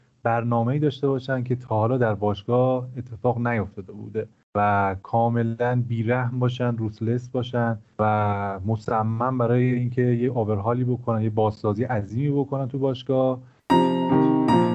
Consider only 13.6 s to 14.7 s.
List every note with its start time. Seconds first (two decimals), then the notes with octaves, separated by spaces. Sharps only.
13.70 C3 F3 A#5
14.09 C3 D#3
14.48 A#2 F3 A#5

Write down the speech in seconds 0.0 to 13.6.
برنامه داشته باشن که تا حالا در باشگاه اتفاق نیفتاده بوده و کاملا بیرحم باشن روسلس باشن و مصمم برای اینکه یه آورهالی بکنن یه بازسازی عظیمی بکنن تو باشگاه